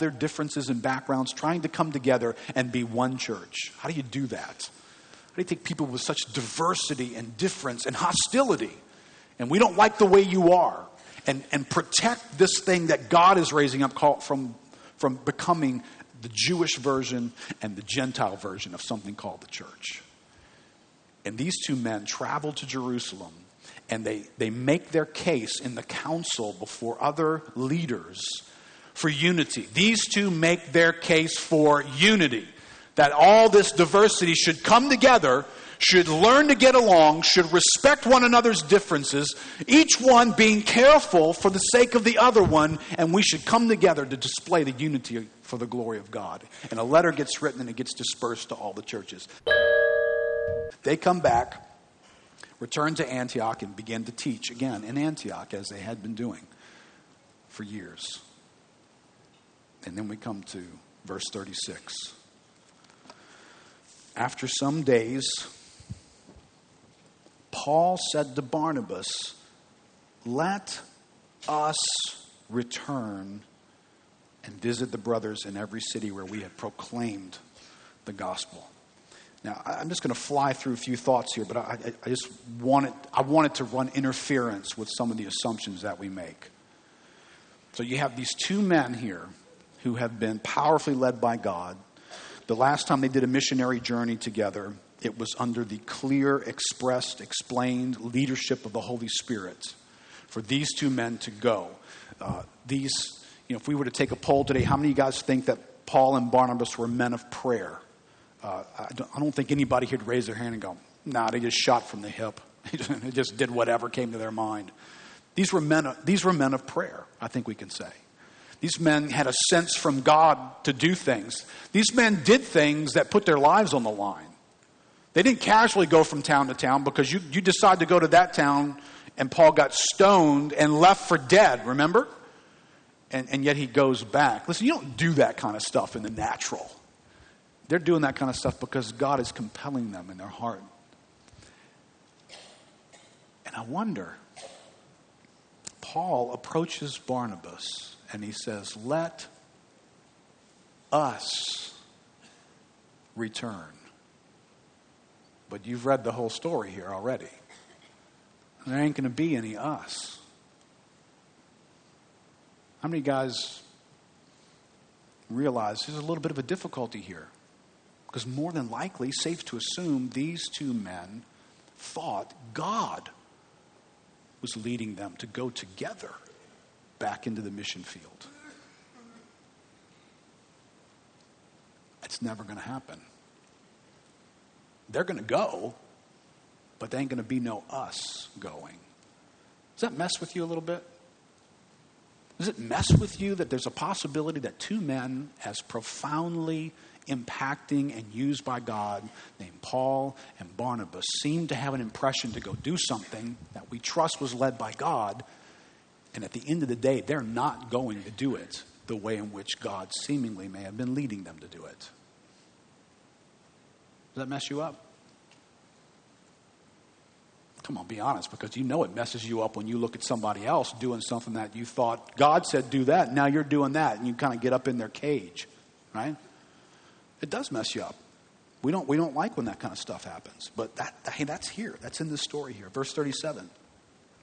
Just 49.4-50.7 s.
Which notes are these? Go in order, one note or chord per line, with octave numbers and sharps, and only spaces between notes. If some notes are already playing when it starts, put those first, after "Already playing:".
A#4 D5 D#5 G#6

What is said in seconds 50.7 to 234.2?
They come back, return to Antioch, and began to teach again in Antioch as they had been doing for years. And then we come to verse 36. After some days, Paul said to Barnabas, Let us return and visit the brothers in every city where we have proclaimed the gospel. Now, I'm just going to fly through a few thoughts here, but I, I just wanted, I wanted to run interference with some of the assumptions that we make. So you have these two men here who have been powerfully led by God. The last time they did a missionary journey together, it was under the clear, expressed, explained leadership of the Holy Spirit for these two men to go. Uh, these, you know, if we were to take a poll today, how many of you guys think that Paul and Barnabas were men of prayer? Uh, I, don't, I, don't, think anybody would raise their hand and go, nah, they just shot from the hip. they just did whatever came to their mind. These were, men of, these were men of prayer, I think we can say. These men had a sense from God to do things. These men did things that put their lives on the line. They didn't casually go from town to town because you, you decide to go to that town and Paul got stoned and left for dead, remember? And, and yet he goes back. Listen, you don't do that kind of stuff in the natural. They're doing that kind of stuff because God is compelling them in their heart. And I wonder, Paul approaches Barnabas and he says, Let us return. But you've read the whole story here already. There ain't going to be any us. How many guys realize there's a little bit of a difficulty here? Because more than likely, safe to assume, these two men thought God was leading them to go together back into the mission field. It's never going to happen. They're going to go, but there ain't going to be no us going. Does that mess with you a little bit? Does it mess with you that there's a possibility that two men, as profoundly impacting and used by God, named Paul and Barnabas, seem to have an impression to go do something that we trust was led by God, and at the end of the day, they're not going to do it the way in which God seemingly may have been leading them to do it? Does that mess you up? Come on, be honest, because you know it messes you up when you look at somebody else doing something that you thought God said do that, now you're doing that, and you kind of get up in their cage, right? It does mess you up. We don't, we don't like when that kind of stuff happens, but that, hey, that's here. That's in this story here. Verse 37.